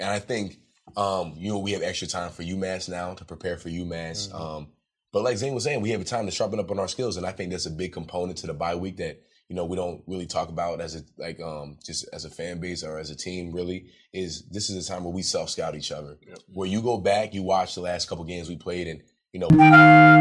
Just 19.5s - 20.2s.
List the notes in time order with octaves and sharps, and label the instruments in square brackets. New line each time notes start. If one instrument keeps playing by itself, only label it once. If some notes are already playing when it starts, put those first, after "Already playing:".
Already playing: [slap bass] D#3
[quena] G5
F5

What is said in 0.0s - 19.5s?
And I think, um, you know, we have extra time for UMass now to prepare for UMass. Um, but like Zane was saying, we have a time to sharpen up on our skills. And I think that's a big component to the bye week that, you know, we don't really talk about as a, like, um, just as a fan base or as a team really is this is a time where we self scout each other. Where you go back, you watch the last couple games we played and, you know,